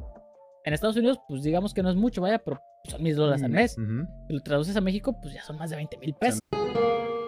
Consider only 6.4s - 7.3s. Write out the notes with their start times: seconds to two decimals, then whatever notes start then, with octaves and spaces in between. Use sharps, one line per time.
6.53 G#4
6.64 B3
6.75 A#3